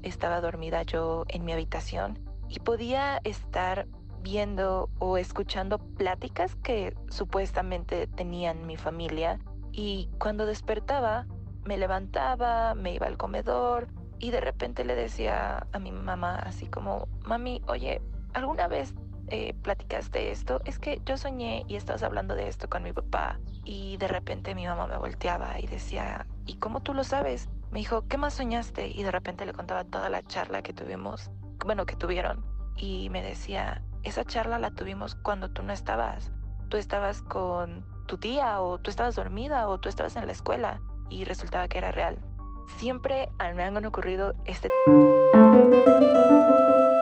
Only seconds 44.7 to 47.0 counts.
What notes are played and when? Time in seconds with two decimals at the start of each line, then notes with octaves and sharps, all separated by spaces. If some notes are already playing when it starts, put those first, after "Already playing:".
Already playing: C5
44.86 D3
45.33 A3
45.53 B3
45.72 B3 C5
45.86 C4 E5
46.01 C4 D5
46.14 B3 E5
46.29 D4
46.48 C4
46.68 C4